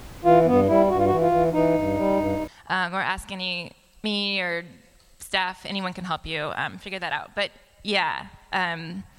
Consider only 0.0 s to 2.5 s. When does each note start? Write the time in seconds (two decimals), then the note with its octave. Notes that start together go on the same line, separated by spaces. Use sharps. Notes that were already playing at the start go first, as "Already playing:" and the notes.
0.24 E3 F4
0.45 G2 B3
0.67 G3 E4
0.89 G2 F#4
0.97 F4
1.06 E3 F#4
1.21 F4
1.32 E3
1.53 E3 D#4
1.75 G2
1.96 G3
2.18 G2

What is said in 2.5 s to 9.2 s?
Um, or ask any me or staff, anyone can help you um, figure that out. But yeah, um,